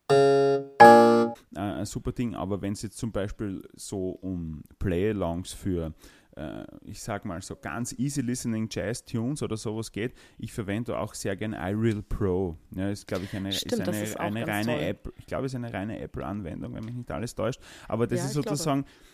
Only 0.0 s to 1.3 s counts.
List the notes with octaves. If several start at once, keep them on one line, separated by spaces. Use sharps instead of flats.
C#3
A#2 D4 D5 G#5